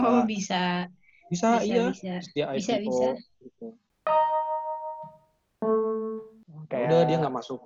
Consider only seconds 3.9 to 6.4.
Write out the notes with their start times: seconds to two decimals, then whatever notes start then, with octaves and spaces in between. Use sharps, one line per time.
4.07 D#5 A#5
5.62 A3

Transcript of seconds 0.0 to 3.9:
enggak. bisa. Bisa, Bisa, iya. bisa. Dia Bisa, IPO bisa. gitu.